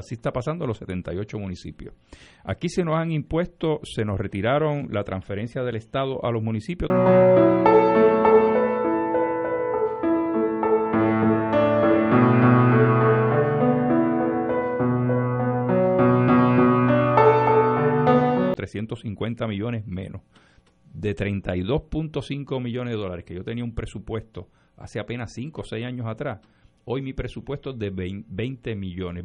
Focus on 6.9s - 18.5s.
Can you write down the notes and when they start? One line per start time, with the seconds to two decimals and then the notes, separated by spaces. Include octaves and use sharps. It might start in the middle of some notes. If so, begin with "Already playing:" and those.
Already playing: B2 F#3
7.06 F#3
7.37 E4
7.66 A4
7.95 A3
8.25 A4
8.55 B4
8.84 E4
9.14 B4
9.45 B4
9.74 A4
10.03 E4
10.34 A3
10.63 A4
10.93 A2
11.22 A2
11.53 D4
11.83 A2
12.11 B2
12.42 B2
12.72 A3
13.01 A3
13.31 D3
13.60 B3
13.90 E4
14.20 B3
14.49 B4
14.79 B2
15.09 B4
15.39 B3
15.69 F#3
15.99 B2
16.28 B2
16.58 B2
16.88 D4
17.17 A4
17.47 A4
17.77 D3
18.07 B3
18.37 F#3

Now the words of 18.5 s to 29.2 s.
350 millones menos. De 32.5 millones de dólares que yo tenía un presupuesto hace apenas 5 o 6 años atrás, hoy mi presupuesto es de 20 millones,